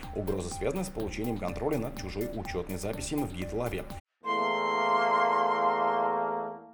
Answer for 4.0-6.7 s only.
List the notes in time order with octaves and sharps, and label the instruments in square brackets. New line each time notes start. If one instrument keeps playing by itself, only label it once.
[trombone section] E2 A3 A#3 [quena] C6